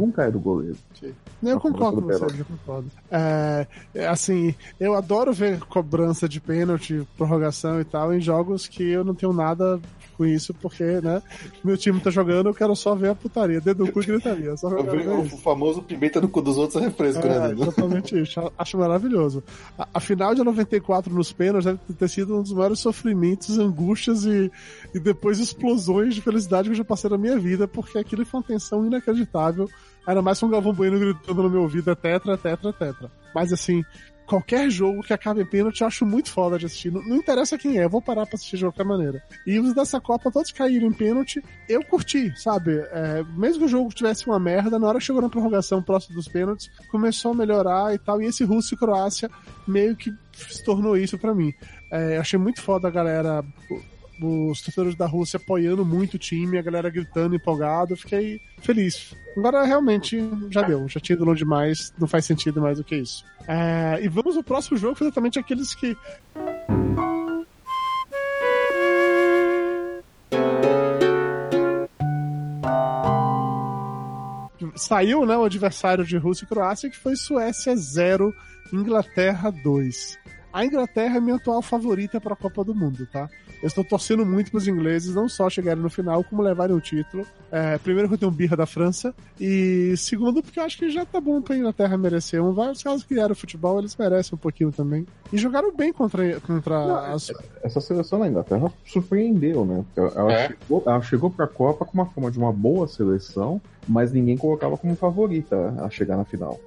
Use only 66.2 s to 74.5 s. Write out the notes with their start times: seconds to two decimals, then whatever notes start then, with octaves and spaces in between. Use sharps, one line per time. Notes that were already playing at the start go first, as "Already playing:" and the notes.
66.35 D#4 F#4
66.47 E5
66.69 C2 F2 G#2 C#3 F#3
66.97 E4 F#5 C6 C#6
67.28 F6
67.67 C6
68.12 C#5
68.42 B4
68.75 F4
70.32 C3 A3 B3 G#5
70.63 C#3 G#4 A4 D#5
71.01 F#4 A4 G5 A5
71.52 C#4 F4
72.00 D3 F#5
72.63 C3 D#5 F#5
73.04 C3 G#3 G4 A#4 B5 C6